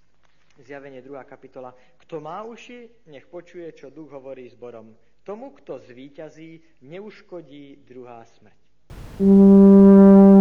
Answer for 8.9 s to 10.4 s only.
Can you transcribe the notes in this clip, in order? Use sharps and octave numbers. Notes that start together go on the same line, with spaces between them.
G3